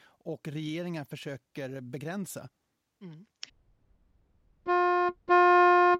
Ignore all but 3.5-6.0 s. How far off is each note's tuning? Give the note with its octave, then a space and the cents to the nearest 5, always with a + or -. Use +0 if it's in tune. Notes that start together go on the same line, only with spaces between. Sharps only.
F4 +30
F4 +30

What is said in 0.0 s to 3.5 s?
och regeringar försöker begränsa. Mm.